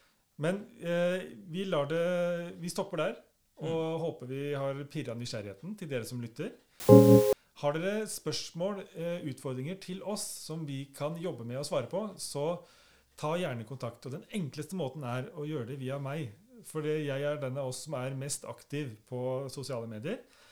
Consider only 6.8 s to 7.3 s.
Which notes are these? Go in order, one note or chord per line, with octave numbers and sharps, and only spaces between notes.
A#2 G3 C#4 G#4 C5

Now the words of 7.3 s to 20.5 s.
Har dere spørsmål, eh, utfordringer til oss som vi kan jobbe med å svare på, så ta gjerne kontakt. Og den enkleste måten er å gjøre det via meg. Fordi jeg er den av oss som er mest aktiv på sosiale medier.